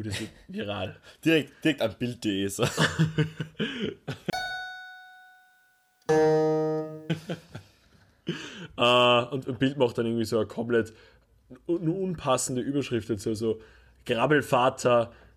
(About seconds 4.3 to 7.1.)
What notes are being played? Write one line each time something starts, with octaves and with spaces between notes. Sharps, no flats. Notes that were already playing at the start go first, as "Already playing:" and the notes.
F#5
D#3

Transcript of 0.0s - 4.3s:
das wird viral. Direkt, direkt an Bild.de. So.